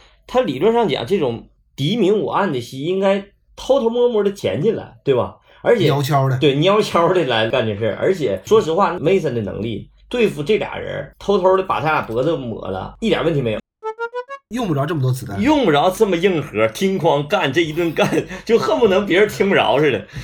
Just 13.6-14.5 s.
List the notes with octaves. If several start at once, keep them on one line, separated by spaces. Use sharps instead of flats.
A4
A#4
B4
C#5